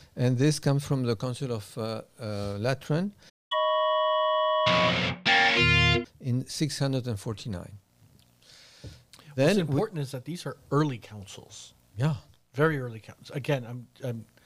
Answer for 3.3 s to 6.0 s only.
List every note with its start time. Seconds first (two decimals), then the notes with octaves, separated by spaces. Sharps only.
3.52 D#5 B5 C#6
4.67 B1 F2
5.27 A#3 C#4 G5 A6
5.57 E2 A#2 D#3 F4